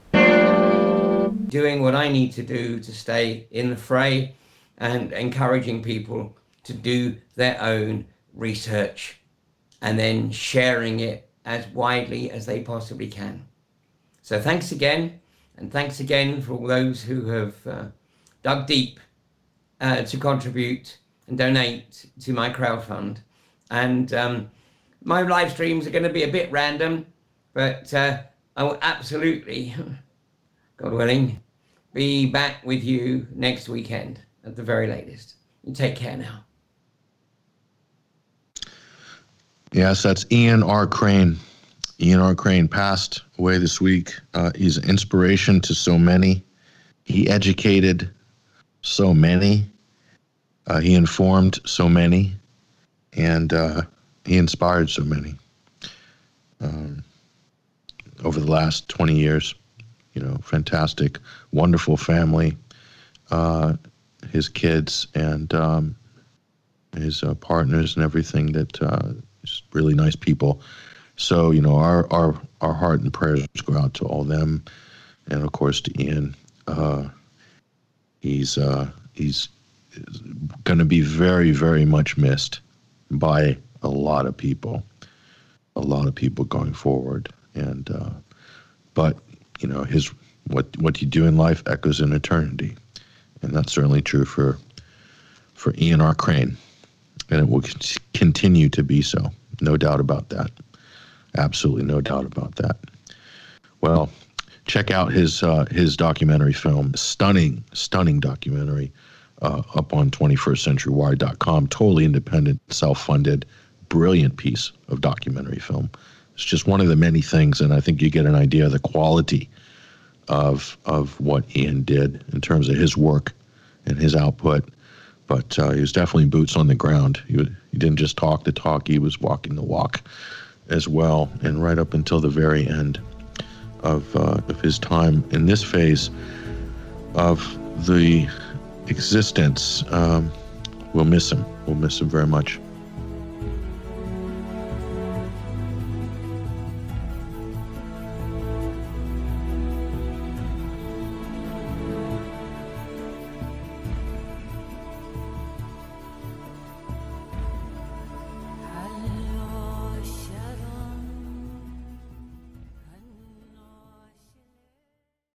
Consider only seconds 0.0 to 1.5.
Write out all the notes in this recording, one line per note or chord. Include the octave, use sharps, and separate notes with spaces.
G2 F3 G3 A3 A#3 D4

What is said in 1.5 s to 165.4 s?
doing what I need to do to stay in the fray and encouraging people to do their own research and then sharing it as widely as they possibly can. So thanks again, and thanks again for all those who have uh, dug deep uh, to contribute and donate to my crowdfund. And um, my live streams are going to be a bit random, but uh, I will absolutely, God willing, be back with you next weekend at the very latest. You take care now. Yes, that's Ian R. Crane. Ian R. Crane passed away this week. Uh, he's an inspiration to so many. He educated so many. Uh, he informed so many. And uh, he inspired so many um, over the last 20 years. You know, fantastic, wonderful family, uh, his kids, and um, his uh, partners, and everything that uh, just really nice people. So you know, our our our heart and prayers go out to all them, and of course to Ian. Uh, he's uh, he's going to be very very much missed by a lot of people, a lot of people going forward. And uh, but you know his what what you do in life echoes in eternity, and that's certainly true for for Ian R. Crane, and it will continue to be so. No doubt about that. Absolutely no doubt about that. Well, check out his uh, his documentary film, stunning, stunning documentary, uh, up on 21stcenturywire.com. Totally independent, self-funded, brilliant piece of documentary film. It's just one of the many things, and I think you get an idea of the quality of of what Ian did in terms of his work and his output. But uh, he was definitely boots on the ground. He, he didn't just talk the talk; he was walking the walk as well, and right up until the very end of uh, of his time in this phase of the existence. Um, we'll miss him. We'll miss him very much.